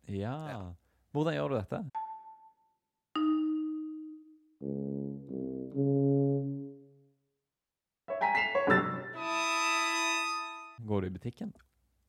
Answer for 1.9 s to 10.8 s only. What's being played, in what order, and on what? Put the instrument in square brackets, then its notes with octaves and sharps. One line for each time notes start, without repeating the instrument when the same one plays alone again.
[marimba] A5
D#4
[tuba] C#2
C2
C#3
[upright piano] C#5 E5
G5 G#5 A#5 B6
B6 C7 E7 F7
C#5
G1 C3 F#3 E6 A6
[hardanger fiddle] E4 A5 [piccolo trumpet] D#6